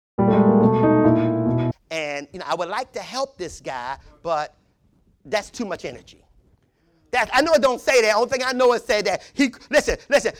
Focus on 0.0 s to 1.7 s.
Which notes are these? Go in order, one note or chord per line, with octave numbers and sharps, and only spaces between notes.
A#2 G3
A3
G#3
A#3
B2 A3
D#4
A#2 E4
B2